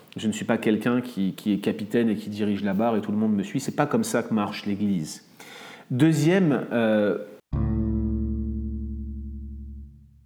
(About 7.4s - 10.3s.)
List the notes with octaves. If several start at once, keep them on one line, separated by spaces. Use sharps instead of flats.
C#2 A2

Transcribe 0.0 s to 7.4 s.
je ne suis pas quelqu'un qui, qui, est capitaine et qui dirige la barre et tout le monde me suit. C'est pas comme ça que marche l'Église. Deuxième euh,